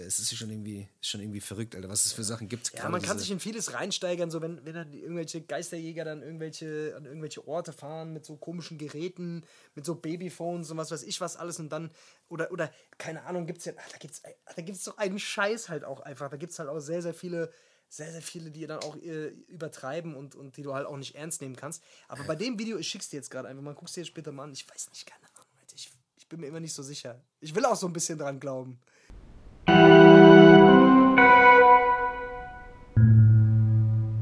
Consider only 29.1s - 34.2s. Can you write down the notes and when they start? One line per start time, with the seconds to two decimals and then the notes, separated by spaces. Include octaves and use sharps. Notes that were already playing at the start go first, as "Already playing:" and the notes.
29.68 E3 G3 F#5
30.68 C4
31.18 B4 F#5
32.97 A2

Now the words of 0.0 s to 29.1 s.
Es ist schon irgendwie, schon irgendwie verrückt, Alter, was es für Sachen gibt. Ja, man kann sich in vieles reinsteigern, so wenn, wenn dann irgendwelche Geisterjäger dann irgendwelche, an irgendwelche Orte fahren mit so komischen Geräten, mit so Babyphones und was weiß ich was alles und dann, oder, oder keine Ahnung, gibt's ja, da gibt's, da gibt's doch einen Scheiß halt auch einfach. Da gibt's halt auch sehr, sehr viele sehr, sehr viele, die dann auch äh, übertreiben und, und die du halt auch nicht ernst nehmen kannst. Aber bei dem Video, ich schick's dir jetzt gerade einfach mal, guckst dir jetzt später mal an. Ich weiß nicht, keine Ahnung, ich, ich bin mir immer nicht so sicher. Ich will auch so ein bisschen dran glauben.